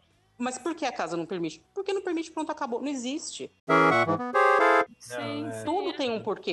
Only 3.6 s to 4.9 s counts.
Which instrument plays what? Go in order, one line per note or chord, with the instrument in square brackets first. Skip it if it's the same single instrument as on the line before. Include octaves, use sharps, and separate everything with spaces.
[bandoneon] E3 C#4 G#4 A#4 E5
A#2 E5 F#5 C#6
G#2 E3
B3
G4 G#4 C5 C#5
E4 G#4 A4 C5 F5